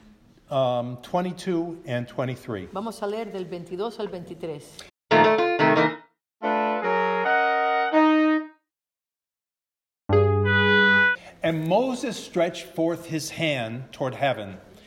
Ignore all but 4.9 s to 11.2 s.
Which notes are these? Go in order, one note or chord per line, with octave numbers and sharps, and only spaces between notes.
A#2 D#3 F3 A3
A3
F4
C3 D#3 A3
E3 A#3 D#4
A3 D4 F4 A4 B4
F#3 G#4 A#4
C#4 A#4 D#5 F#5
D#4
G2 G#4
B4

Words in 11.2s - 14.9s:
And Moses stretched forth his hand toward heaven,